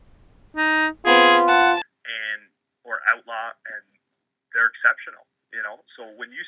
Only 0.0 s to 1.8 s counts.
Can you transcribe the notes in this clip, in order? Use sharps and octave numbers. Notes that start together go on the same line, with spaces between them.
D#4
B3 C4 F4 G#4
F#5 A5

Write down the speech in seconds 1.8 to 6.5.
and or Outlaw, and they're exceptional. You know, so when you